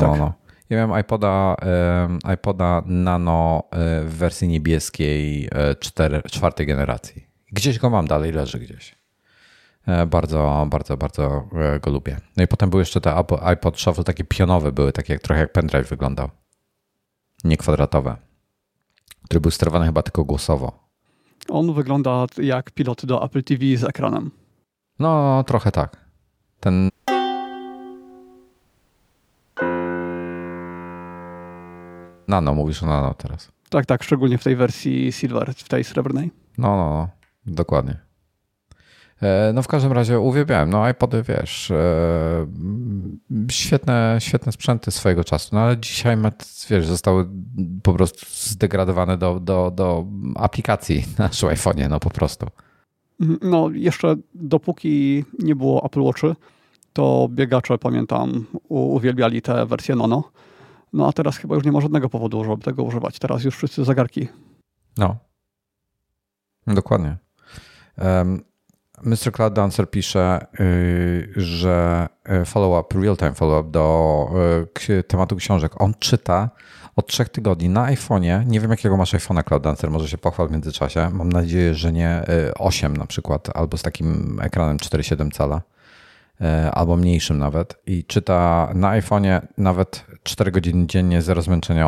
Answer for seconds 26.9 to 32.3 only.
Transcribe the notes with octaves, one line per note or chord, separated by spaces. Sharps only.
C4 F#4 G4
F2 C5 F#6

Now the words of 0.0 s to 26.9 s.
tak. No, no. Ja miałem iPoda, y, iPoda Nano y, w wersji niebieskiej cztery, czwartej generacji. Gdzieś go mam dalej, leży gdzieś. Bardzo, bardzo, bardzo go lubię. No i potem był jeszcze te iPod Shuffle, takie pionowe były, takie jak, trochę jak pendrive wyglądał. Nie kwadratowe. Który był sterowany chyba tylko głosowo. On wygląda jak pilot do Apple TV z ekranem. No, trochę tak. Ten